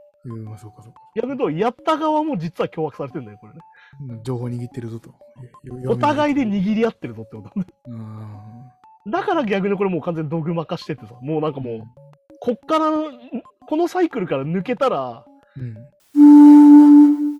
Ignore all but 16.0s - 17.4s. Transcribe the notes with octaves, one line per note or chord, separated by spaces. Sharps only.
D4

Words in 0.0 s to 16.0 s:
うん、まあ、そうかそうか。逆に言うと、やった側も実は脅迫されてるんだよ、これね。うん情報握ってるぞと。お互いでに。握り合ってるぞってことだようん。だから逆にこれもう完全にドグマ化しててさ、もうなんかもう、こっから、んこのサイクルから抜けたら、うん。